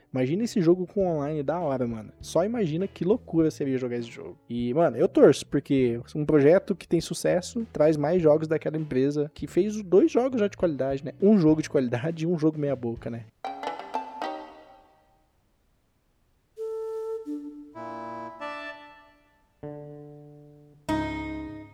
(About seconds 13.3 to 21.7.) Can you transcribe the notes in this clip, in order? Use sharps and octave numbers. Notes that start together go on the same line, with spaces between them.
C#3 G5
E3 D4
G3
C4 A5
D#4 G4 C#5
A4
D4
A#2 E4
D4 D5 E5 A5
D3
C#2 G#2 D#4